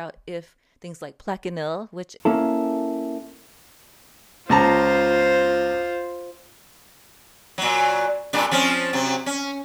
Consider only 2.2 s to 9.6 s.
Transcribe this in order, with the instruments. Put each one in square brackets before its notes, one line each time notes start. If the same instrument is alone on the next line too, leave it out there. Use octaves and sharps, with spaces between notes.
[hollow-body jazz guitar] A#3 C#4 E4 A4
[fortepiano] C#2 A5 A#5 [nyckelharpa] F4 C5
[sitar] A#2 F#3
G2 A#2 D4
F3 C4 C#4
C3 F#3
C#4